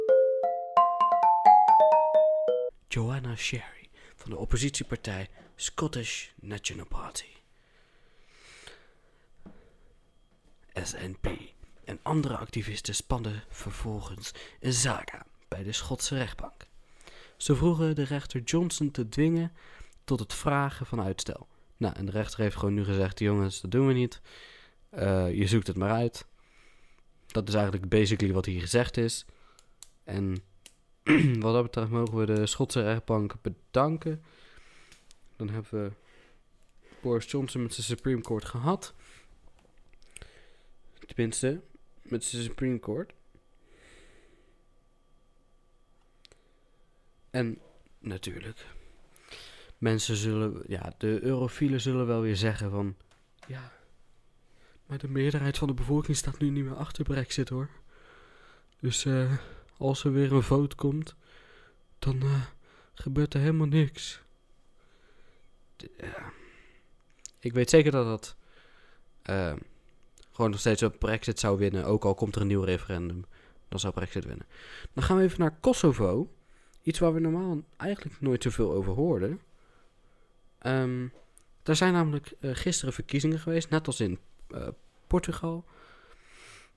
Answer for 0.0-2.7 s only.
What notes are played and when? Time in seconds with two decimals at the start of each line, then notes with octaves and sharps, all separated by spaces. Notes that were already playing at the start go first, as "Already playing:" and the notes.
Already playing: A4
0.09 C5
0.43 F5
0.77 F5 C6
1.01 C6
1.12 F5
1.23 A5
1.45 F#5 G#5
1.68 A5
1.80 D#5
1.92 A#5
2.14 D#5
2.48 B4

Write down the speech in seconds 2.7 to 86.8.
Joanna Sherry van de oppositiepartij Scottish National Party. SNP en andere activisten spannen vervolgens een zaak aan bij de Schotse rechtbank. Ze vroegen de rechter Johnson te dwingen tot het vragen van uitstel. Nou, en de rechter heeft gewoon nu gezegd: jongens, dat doen we niet. Uh, je zoekt het maar uit. Dat is eigenlijk basically wat hier gezegd is. En wat dat betreft mogen we de Schotse rechtbank bedanken. Dan hebben we Boris Johnson met zijn Supreme Court gehad. Tenminste, met zijn Supreme Court. En natuurlijk, mensen zullen, ja, de eurofielen zullen wel weer zeggen van, ja, maar de meerderheid van de bevolking staat nu niet meer achter Brexit hoor. Dus uh, als er weer een vote komt, dan uh, gebeurt er helemaal niks. Ik weet zeker dat dat uh, gewoon nog steeds op Brexit zou winnen. Ook al komt er een nieuw referendum, dan zou Brexit winnen. Dan gaan we even naar Kosovo. Iets waar we normaal eigenlijk nooit zoveel over hoorden. Um, er zijn namelijk uh, gisteren verkiezingen geweest, net als in uh, Portugal.